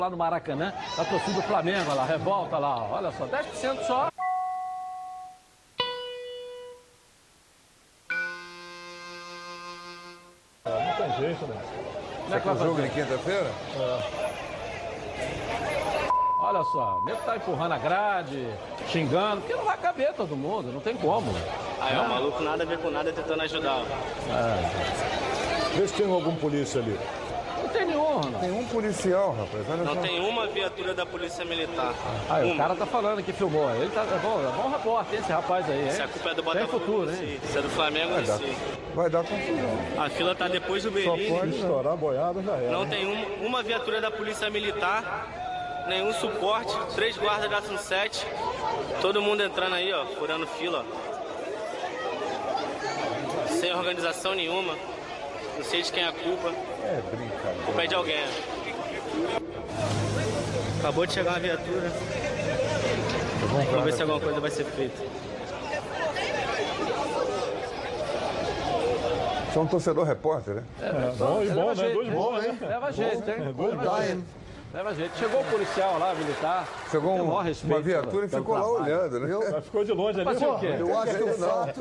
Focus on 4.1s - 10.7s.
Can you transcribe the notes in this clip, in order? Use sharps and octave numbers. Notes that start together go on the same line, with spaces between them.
F#5 C#6 B6
B4
F3 C5 F#6 D7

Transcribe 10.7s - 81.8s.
Não tem jeito, né? Como é que vai O jogo fazer? de quinta-feira? Olha só, o nego tá empurrando a grade, xingando, porque não vai caber todo mundo, não tem como. Aí, ó, o maluco nada a ver com nada tentando ajudar. ó. Vê se tem algum polícia ali. Não tem nenhum, Ronaldo. Tem um policial, rapaz. Olha Não só. tem uma viatura da Polícia Militar. Aí, o cara tá falando que filmou. Ele tá, é bom, é bom repórter, esse rapaz aí, hein? Se a culpa é do Tem Botafogo, futuro, eu hein? Se é do Flamengo, Vai dar, vai dar confusão. A fila tá depois do Só Berlim. pode estourar a boiada, já era. Não tem uma, uma viatura da Polícia Militar, nenhum suporte, três guardas da Sunset. Todo mundo entrando aí, ó, furando fila. ó. Sem organização nenhuma. Não sei de quem é a culpa. É brincadeira. A culpa é de alguém. Acabou de chegar uma viatura. Vamos ver se alguma coisa vai ser feita. Você é um torcedor repórter, né? É, bom e bom, leva né? Dois bons, né? Leva jeito, hein? Bons. jeito. Leva jeito. Chegou o policial lá, militar. Chegou o um- uma viatura e ficou lá olhando, né? Mas ficou de longe ali. O quê? Eu acho que o fato.